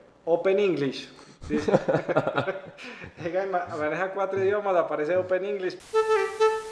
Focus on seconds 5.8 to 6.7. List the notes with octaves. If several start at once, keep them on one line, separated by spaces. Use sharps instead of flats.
A4
A4
G4
A4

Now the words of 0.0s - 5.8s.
Open English. Egan maneja cuatro idiomas, aparece Open English.